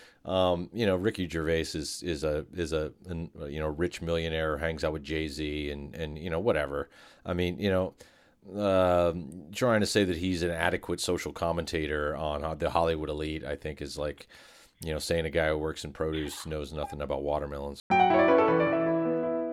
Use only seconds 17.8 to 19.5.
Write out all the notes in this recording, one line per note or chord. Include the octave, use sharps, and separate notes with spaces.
F#3 G5
F#5
E4 C#5
D5
C#4 B4
A4
E3 B4
D5
E3
E5
E4
B3
E4